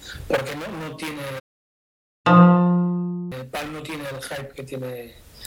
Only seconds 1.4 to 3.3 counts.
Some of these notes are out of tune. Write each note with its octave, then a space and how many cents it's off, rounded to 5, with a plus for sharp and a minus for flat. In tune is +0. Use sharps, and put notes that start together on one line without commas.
F3 +20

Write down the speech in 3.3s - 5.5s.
Palm no tiene el hype que tiene